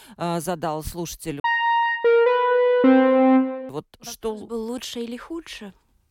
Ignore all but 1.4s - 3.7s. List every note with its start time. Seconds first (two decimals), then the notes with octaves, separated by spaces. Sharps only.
1.44 A#5
2.04 A#4
2.26 B4
2.84 C4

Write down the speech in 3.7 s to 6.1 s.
Вот вопрос что был лучше или худше?